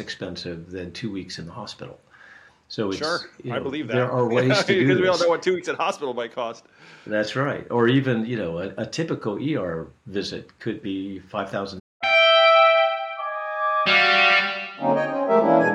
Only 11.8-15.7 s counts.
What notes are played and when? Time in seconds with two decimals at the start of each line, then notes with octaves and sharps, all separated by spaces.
12.04 E5 G5
13.18 D#5 G#5 D6
13.86 G3 F#4 F5
14.80 D3 F#3 A#3 C4 C#4 D#4
14.95 C#5 D#5 G5
15.08 C4 C#4
15.28 F3 G#3 A3 G4 A#4 E5
15.42 E3 A#3 C#4 D4 E4
15.59 B2 G#3 G#5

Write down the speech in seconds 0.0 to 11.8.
expensive than two weeks in the hospital. So sure, you know, I believe that there are ways to do because we all know what two weeks in hospital might cost. That's right, or even you know a, a typical ER visit could be five thousand